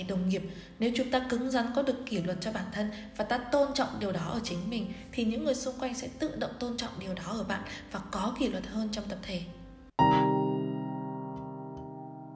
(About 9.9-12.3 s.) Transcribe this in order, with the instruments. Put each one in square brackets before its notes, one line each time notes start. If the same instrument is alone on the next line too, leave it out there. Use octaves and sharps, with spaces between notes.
[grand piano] C3 D#3 G3 A#5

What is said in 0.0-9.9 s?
đồng nghiệp, nếu chúng ta cứng rắn có được kỷ luật cho bản thân và ta tôn trọng điều đó ở chính mình, thì những người xung quanh sẽ tự động tôn trọng điều đó ở bạn và có kỷ luật hơn trong tập thể.